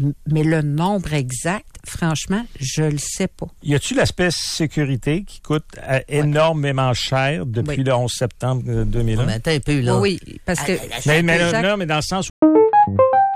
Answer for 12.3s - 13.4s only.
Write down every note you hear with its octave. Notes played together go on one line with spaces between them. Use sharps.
D#4
A4
G#5
G2
C5
G5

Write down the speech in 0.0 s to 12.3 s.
mais le nombre exact, franchement, je le sais pas. Y a-tu l'aspect sécurité qui coûte euh, énormément cher depuis Oui. le 11 septembre euh, 2001? Mais un peu, là. Oui, oui, parce que Ah, la- la- mais, mais, chaque- là, mais dans le sens